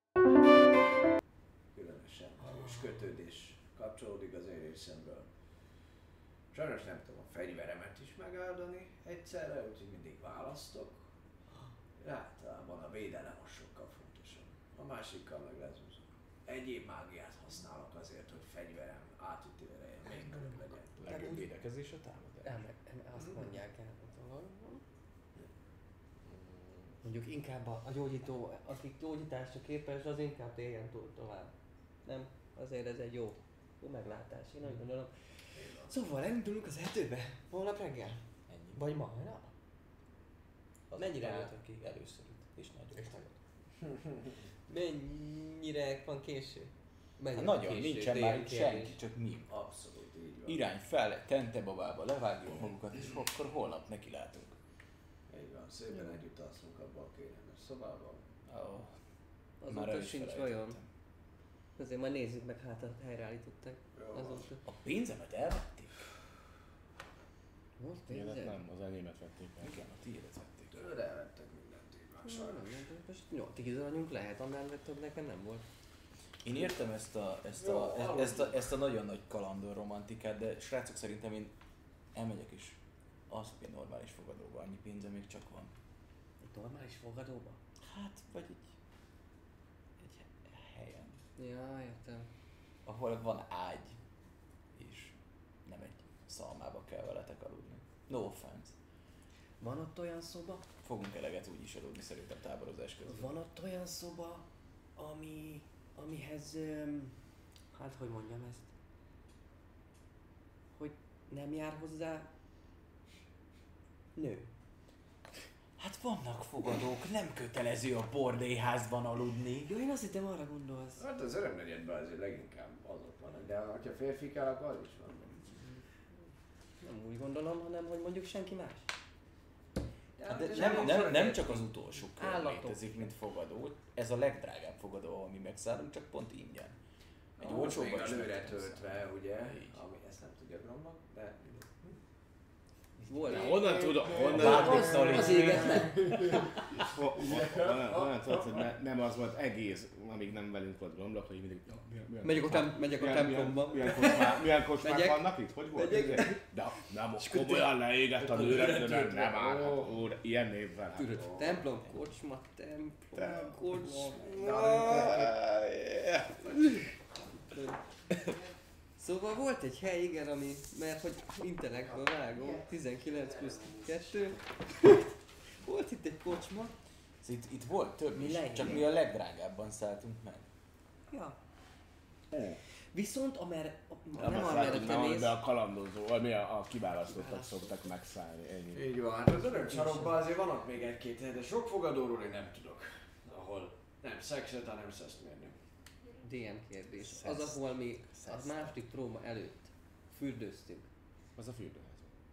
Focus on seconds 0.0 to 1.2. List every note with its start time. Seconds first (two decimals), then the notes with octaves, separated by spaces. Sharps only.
0.16 F#4
0.25 C4
0.35 D4
0.44 D5
0.74 C5
1.04 E4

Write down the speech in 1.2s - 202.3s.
különösen erős kötődés kapcsolódik az én részemről. Sajnos nem tudom a fegyveremet is megáldani egyszerre, úgyhogy mindig választok. Általában a védelem az sokkal fontosabb. A másikkal meg lezúzom. Egyéb mágiát használok azért, hogy fegyverem átütő ereje még nagyobb legyen. Legjobb védekezés a támadás. Nem, nem, azt mondják el. hogy Mondjuk inkább a, a gyógyító, akik gyógyításra képes, az inkább éljen túl tovább. Nem? Azért ez egy jó, jó meglátás, én úgy gondolom. Szóval elindulunk az erdőbe, holnap reggel? Ennyi. Vagy ma, hajnal? Az mennyire volt, állt? aki először itt, és nagyon. És nagyon. Mennyire van késő? Hát Mennyire nagyon, késő? nincsen már itt senki, csak mi. Abszolút így van. Irány fel, tente babába, levágjuk magukat, és akkor holnap neki látunk. Így van, szépen együtt alszunk abban a kényelmes szobában. Oh, Azóta sincs vajon. Azért majd nézzük meg, hát a helyreállították. Jó. Azóta. A pénzemet elvették? Volt Élet pénze? nem, az enyémet vették el. Igen, a tiédet vették. Tőle elvettek mindent így van, sajnos. Most nyolc tíz aranyunk lehet, annál több nekem nem volt. Én értem ezt a, ezt Jó, a, aludj. ezt a, ezt a nagyon nagy kalandor romantikát, de srácok szerintem én elmegyek is az, hogy egy normális fogadóba annyi pénze még csak van. Egy normális fogadóba? Hát, vagy egy, egy he- helyen, Ja, értem. ahol van ágy, és nem egy szalmába kell veletek aludni. No offense. Van ott olyan szoba? Fogunk eleget úgy is aludni szerintem táborozás közben. Van ott olyan szoba, ami, amihez, öm, hát hogy mondjam ezt, hogy nem jár hozzá nő. Hát vannak fogadók, nem kötelező a bordélyházban aludni. Jó, én azt hittem arra gondolsz. Hát az örömnegyedben azért leginkább azok vannak, de ha férfi kell, akkor az is van. Nem úgy gondolom, hanem hogy mondjuk senki más. Hát de nem, nem, nem csak az utolsó kör Állatok. létezik, mint fogadó. Ez a legdrágább fogadó, ahol mi megszállunk, csak pont ingyen. Egy Egy olcsóban is lőre meg tudsz töltve, ugye, Így. ami ezt nem tudja Gromnak, de Volt. De honnan tudom, honnan Az, az éget le. Honnan tudod, hogy ne- nem az volt egész, amíg nem velünk volt Gromlok, hogy mindig... Megyek a, tem- megyek a templomba. Milyen, milyen kocsmák, milyen kocsmák Megyek. vannak itt? Hogy volt? Megyek. De, de most komolyan leégett a lőre, nem, nem állhat, úr, ilyen névvel. hát. Templom, kocsma, templom, kocsma. Szóval volt egy hely, igen, ami, mert hogy internetből vágom, 19 plusz 2. Volt itt egy kocsma. Ez Itt, itt volt több Mi is, legyen? csak mi a legdrágábban szálltunk meg. Ja. Viszont amer, Nem, nem látjuk, te nem, mész, de a kalandozó, vagy mi a, a kiválasztottak szoktak megszállni, ennyi. Így van, hát az örök sarokban azért van ott még egy-két hely, de sok fogadóról én nem tudok. Ahol nem szexet, hanem szeszt mérni. DM kérdés. Az, ahol mi a második próba előtt fürdőztünk, Az a fürdőház.